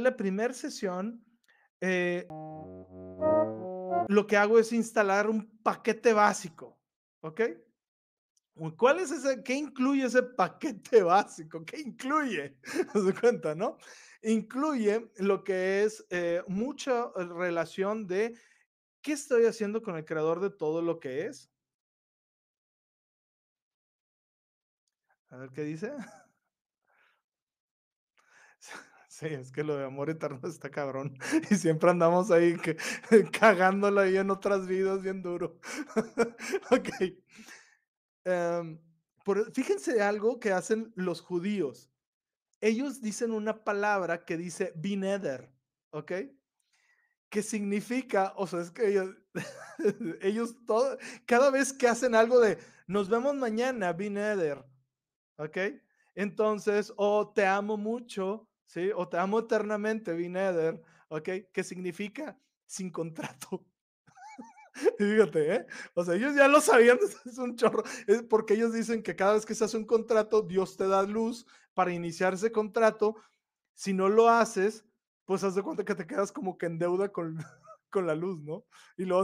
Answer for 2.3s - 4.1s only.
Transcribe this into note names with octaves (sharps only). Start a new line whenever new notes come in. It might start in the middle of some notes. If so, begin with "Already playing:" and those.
Already playing: D#3
F#2
F#2
A2 D#4 D#5
F#3
A2 F4 F5